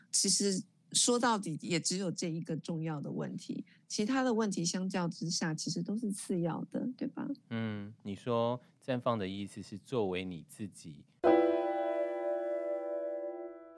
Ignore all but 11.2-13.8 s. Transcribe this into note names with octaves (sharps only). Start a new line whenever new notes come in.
E4 F4 B4 D5 E5 G5